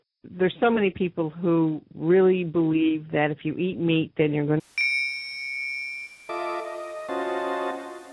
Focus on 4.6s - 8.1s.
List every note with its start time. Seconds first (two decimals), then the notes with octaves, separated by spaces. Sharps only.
4.78 C#7 D7
6.29 F4 A4 D#5 E5 D6
6.66 D#5
7.09 C#4 F4 F#4 C5 D#5 A5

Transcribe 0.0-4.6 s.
there's so many people who really believe that if you eat meat, then you're going